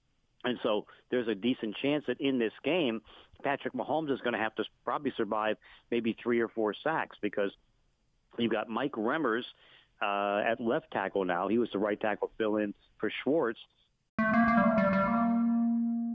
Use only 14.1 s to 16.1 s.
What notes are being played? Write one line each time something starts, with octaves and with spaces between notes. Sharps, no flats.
A3
A#3
A#3
G3
A3
G3
G3
A#3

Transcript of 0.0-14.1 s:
And so there's a decent chance that in this game, Patrick Mahomes is going to have to probably survive maybe three or four sacks because you've got Mike Remmers uh, at left tackle now. He was the right tackle fill in for Schwartz.